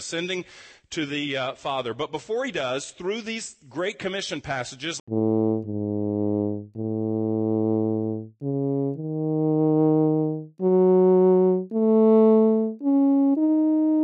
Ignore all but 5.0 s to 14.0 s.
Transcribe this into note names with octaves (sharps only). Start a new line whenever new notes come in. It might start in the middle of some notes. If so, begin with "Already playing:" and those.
A2
G#2
A2
C#3
D#3
F#3
A3
C#4
D#4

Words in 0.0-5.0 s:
ascending to the uh, Father. But before he does, through these Great Commission passages,